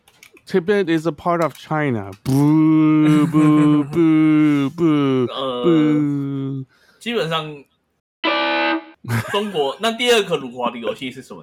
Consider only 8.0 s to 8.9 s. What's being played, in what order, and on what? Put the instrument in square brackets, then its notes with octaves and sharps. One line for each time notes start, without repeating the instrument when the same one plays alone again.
[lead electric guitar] E4 D5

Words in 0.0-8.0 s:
Tibet is a part of China. 不不不不呃，不，基本上